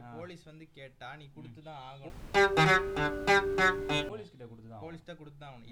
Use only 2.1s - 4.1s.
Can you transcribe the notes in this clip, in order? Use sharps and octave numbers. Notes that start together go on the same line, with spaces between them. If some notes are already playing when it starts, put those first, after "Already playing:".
G3
D#3
F#3
D3
G3
F#3
D3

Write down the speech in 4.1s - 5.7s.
போலீஸ் கிட்ட போலீஸ் தான் கொடுத்து தான் ஆகணும்.